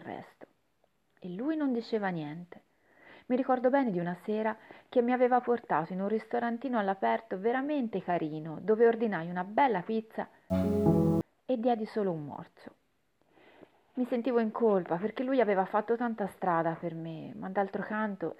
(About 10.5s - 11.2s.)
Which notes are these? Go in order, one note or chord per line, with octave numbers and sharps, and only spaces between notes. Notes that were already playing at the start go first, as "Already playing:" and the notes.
Already playing: F#2 E5
G#3
E3